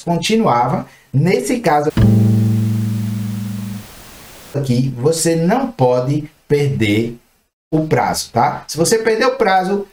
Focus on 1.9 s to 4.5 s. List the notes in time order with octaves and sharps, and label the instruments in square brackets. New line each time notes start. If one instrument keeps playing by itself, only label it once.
[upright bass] A2 G3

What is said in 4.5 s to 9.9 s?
aqui, você não pode perder o prazo, tá? Se você perder o prazo